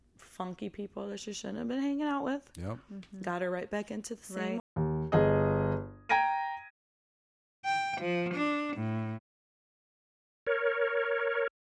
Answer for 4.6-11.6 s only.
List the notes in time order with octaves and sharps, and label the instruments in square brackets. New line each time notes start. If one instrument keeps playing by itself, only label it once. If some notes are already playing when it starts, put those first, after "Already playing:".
[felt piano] D#2
G1 G#4 D#5
G5 A#5 G#6 A#6 D7 D#7
[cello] G5
F3
D4
A2
[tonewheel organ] A#4 C#5